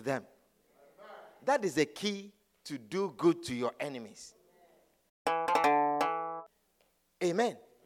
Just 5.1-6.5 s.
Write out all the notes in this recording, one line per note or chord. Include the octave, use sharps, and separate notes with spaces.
E3
F3
E3
D3
E3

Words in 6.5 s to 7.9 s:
Amen.